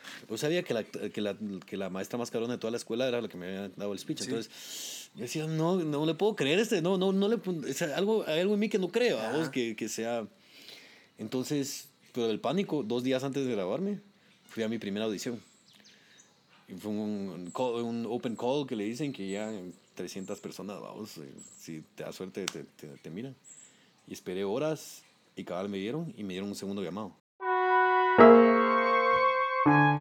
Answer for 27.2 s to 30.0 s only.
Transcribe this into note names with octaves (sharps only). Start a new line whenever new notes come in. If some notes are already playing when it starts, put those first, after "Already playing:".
F#4 B5
A#3 G#4 C5 E5 C#6
D3 G#5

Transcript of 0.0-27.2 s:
Yo sabía que la, que, la, que la maestra más carona de toda la escuela era la que me había dado el speech. Sí. Entonces, yo decía, no, no le puedo creer este, no, no, no le, o sea, algo, hay algo en mí que no creo, Ajá. vos, que, que sea. Entonces, pero del pánico, dos días antes de grabarme, fui a mi primera audición. Y fue un, call- un open call que le dicen que ya 300 personas, vamos, si te da suerte te, te, te miran. Y esperé horas y cabal me dieron y me dieron un segundo llamado.